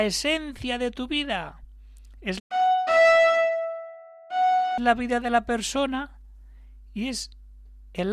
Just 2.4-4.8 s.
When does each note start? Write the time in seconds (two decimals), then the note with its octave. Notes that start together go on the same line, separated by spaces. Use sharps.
2.51 F#5
2.87 E5
4.31 F#5